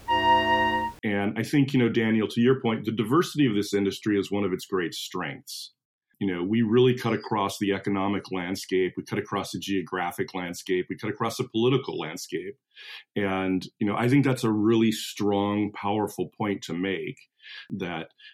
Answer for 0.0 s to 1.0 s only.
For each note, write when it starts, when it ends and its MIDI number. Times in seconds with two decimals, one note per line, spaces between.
0.08 0.87 38
0.08 0.87 44
0.08 0.87 57
0.08 0.87 82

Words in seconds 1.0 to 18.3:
And I think, you know, Daniel, to your point, the diversity of this industry is one of its great strengths you know, we really cut across the economic landscape. We cut across the geographic landscape. We cut across the political landscape. And, you know, I think that's a really strong, powerful point to make that,